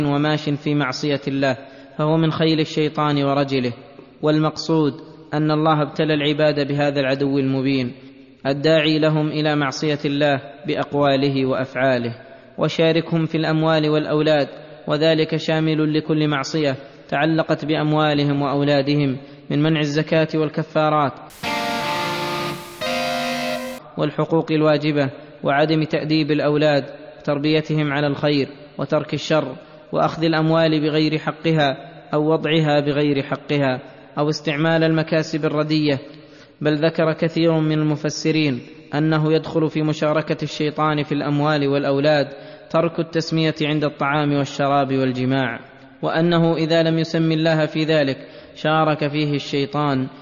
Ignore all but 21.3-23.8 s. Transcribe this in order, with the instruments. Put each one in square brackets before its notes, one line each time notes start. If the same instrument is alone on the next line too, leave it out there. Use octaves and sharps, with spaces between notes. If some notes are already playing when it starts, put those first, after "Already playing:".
[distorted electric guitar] C#2 A#3 [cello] D4
[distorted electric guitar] D2 F3
[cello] B3 C5 [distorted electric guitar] D#5 F5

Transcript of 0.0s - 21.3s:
وماش في معصية الله فهو من خيل الشيطان ورجله. والمقصود أن الله ابتلى العباد بهذا العدو المبين الداعي لهم إلى معصية الله بأقواله وأفعاله وشاركهم في الأموال والأولاد وذلك شامل لكل معصية تعلقت بأموالهم وأولادهم من منع الزكاة والكفارات